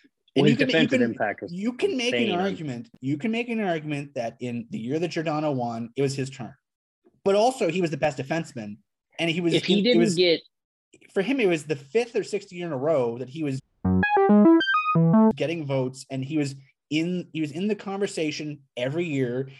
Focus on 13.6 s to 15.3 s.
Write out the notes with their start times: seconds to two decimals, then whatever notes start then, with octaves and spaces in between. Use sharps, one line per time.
13.84 F#2
14.03 G#5
14.17 G4
14.29 G#3
14.45 E4
14.60 G6
14.74 D#6
14.95 E3
15.13 A3